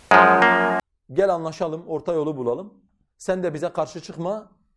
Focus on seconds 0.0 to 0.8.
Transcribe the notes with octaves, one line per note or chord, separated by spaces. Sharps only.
F#2 F3 G#3
A#3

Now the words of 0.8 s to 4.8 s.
gel anlaşalım, orta yolu bulalım. Sen de bize karşı çıkma,